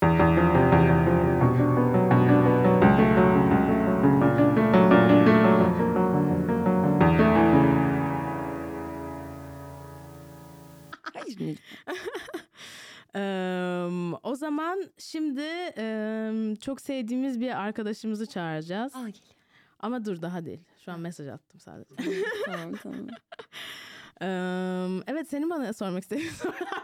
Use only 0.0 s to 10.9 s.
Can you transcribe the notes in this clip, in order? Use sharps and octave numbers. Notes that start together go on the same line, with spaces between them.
E2
E2
F3
C3
E2
E2
F3
C3
B2
D4
B3
F#3
B2
D4
B3
F#3
C#2
A3
F#3
C#3
C#2
A3
F#3
C#3
A#2
D4
A3
F#3
A#2
D4
A3
F#3
F2
A#3
F#3
D3
F2
A#3
F#3
D3
E2
A3
E3
C#3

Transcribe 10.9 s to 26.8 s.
Hayır Nilüfer. Eee, o zaman şimdi eee, çok sevdiğimiz bir arkadaşımızı çağıracağız. Aa. Ama dur daha değil. Şu an mesaj attım sadece. tamam tamam. Eee, evet senin bana sormak istediğin soru.